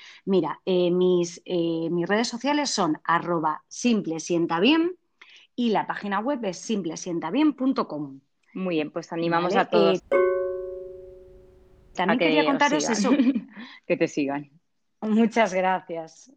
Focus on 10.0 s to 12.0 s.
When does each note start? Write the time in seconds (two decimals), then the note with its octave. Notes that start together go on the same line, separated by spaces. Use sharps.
10.12 F#4 G4 C#5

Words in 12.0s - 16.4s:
también quería contaros eso. que te sigan. Muchas gracias.